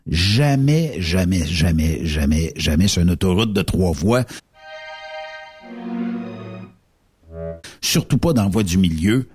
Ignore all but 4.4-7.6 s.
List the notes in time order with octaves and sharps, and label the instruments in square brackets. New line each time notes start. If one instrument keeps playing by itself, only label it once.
[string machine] D#5 G5 A#5 G6 C7
F#3 A#3 B3 F4
A2 F#3 D#6
[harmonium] E2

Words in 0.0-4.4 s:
Jamais, jamais, jamais, jamais, jamais sur une autoroute de trois voies,